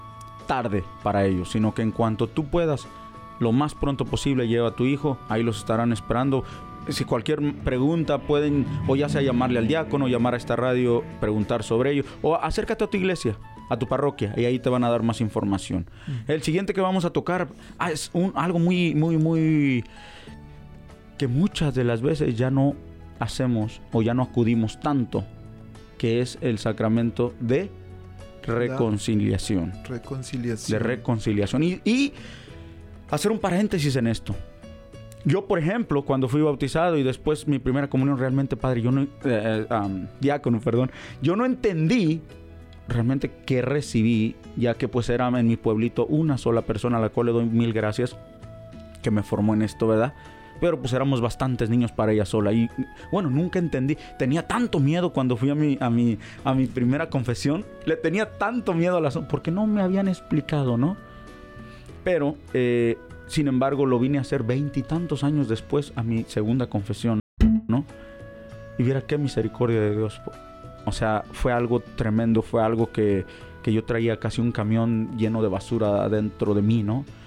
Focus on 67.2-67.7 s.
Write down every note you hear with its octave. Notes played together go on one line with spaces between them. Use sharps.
A3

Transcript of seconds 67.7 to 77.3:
¿no? Y viera qué misericordia de Dios. O sea, fue algo tremendo, fue algo que, que yo traía casi un camión lleno de basura dentro de mí, ¿no?